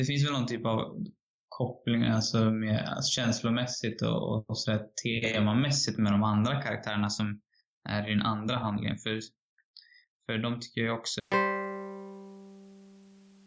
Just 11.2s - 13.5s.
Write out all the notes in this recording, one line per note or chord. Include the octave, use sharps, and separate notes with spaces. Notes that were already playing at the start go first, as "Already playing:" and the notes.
G3 C5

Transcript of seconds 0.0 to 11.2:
finns väl någon typ av koppling alltså med alltså känslomässigt och, och sådär temamässigt med de andra karaktärerna som är i den andra handlingen. För, för de tycker jag också